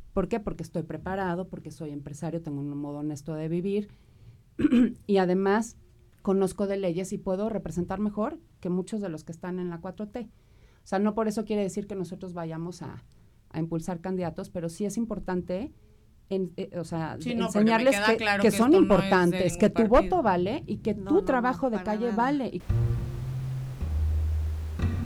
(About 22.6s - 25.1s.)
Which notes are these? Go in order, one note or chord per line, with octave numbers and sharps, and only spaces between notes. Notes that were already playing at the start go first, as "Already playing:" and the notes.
A#2
C3
D#2
F2 A#3